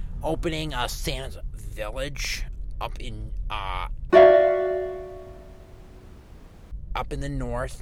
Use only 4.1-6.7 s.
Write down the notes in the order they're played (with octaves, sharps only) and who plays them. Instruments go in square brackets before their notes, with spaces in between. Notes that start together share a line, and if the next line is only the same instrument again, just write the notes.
[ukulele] F#4 D5 E5 F5